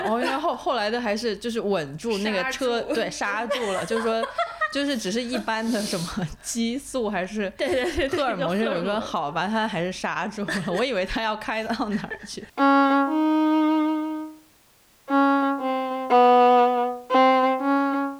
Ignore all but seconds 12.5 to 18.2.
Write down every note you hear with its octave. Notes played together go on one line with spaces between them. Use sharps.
C#4
D#4
C#4
C4
B3
C4
C#4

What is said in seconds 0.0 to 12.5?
哦，然后后来的还是就是稳住那个车，对，刹住了，就是说。就是只是一般的什么激素还是对对对荷尔蒙这种说好吧，他还是刹住了。我以为他要开到哪儿去。